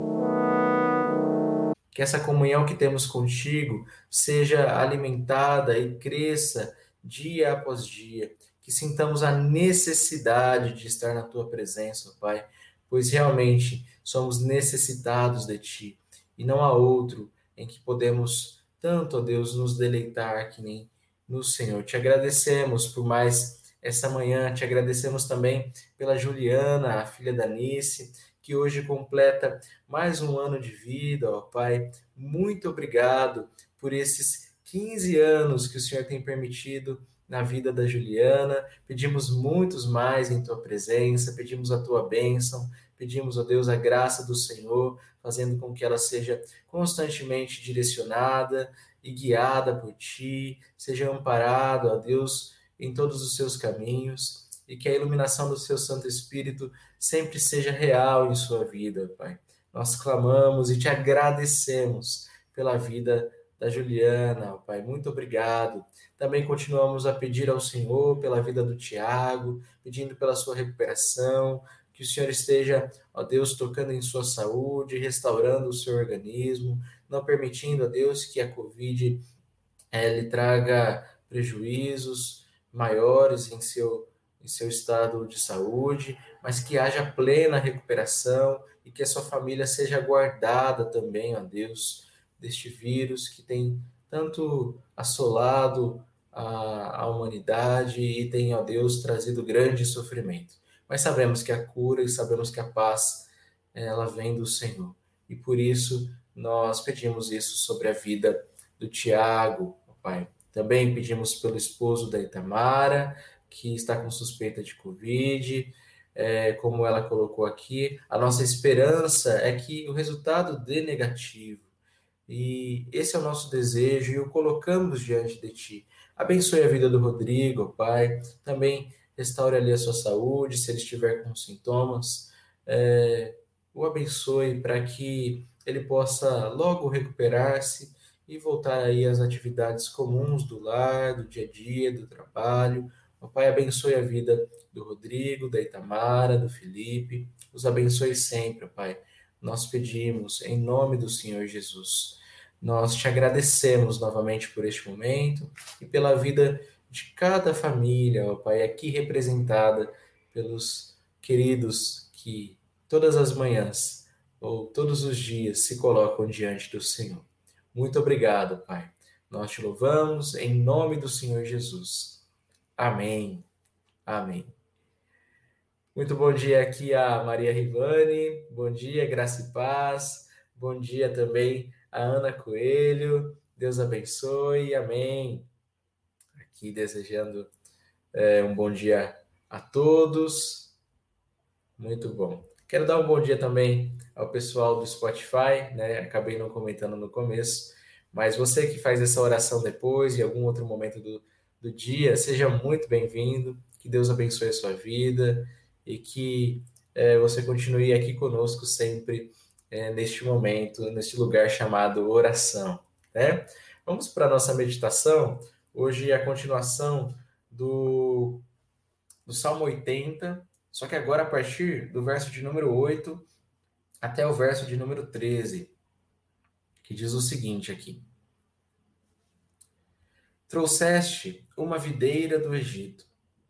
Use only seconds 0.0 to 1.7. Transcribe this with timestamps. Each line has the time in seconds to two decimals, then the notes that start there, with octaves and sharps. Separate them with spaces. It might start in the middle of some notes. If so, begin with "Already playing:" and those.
Already playing: D#3 F#3 A3
0.18 B3
1.05 D#3 F#3 A3